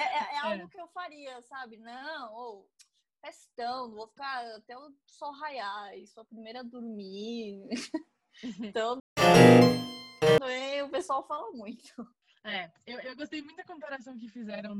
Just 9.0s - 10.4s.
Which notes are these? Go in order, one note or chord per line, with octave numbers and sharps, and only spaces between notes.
F3 F#3 G#3 D4
G2 B2 F3 G#4 A#4
C6
D#3 G3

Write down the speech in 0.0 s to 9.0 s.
é- é algo que eu faria, sabe? Não, ou festão, vou ficar até o sol raiar, e sou a primeira a dormir. então